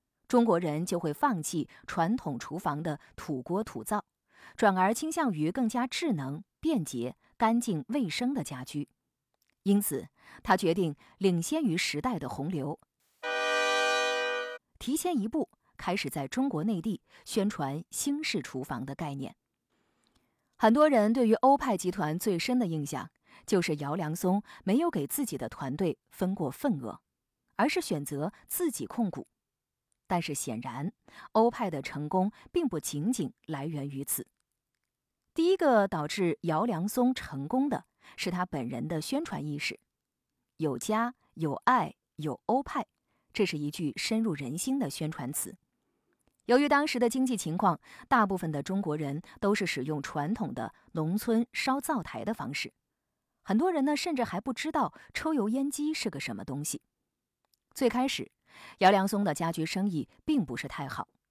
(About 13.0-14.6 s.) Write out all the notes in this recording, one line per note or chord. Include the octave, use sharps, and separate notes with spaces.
B3 D4 G4 B4 D#5 G5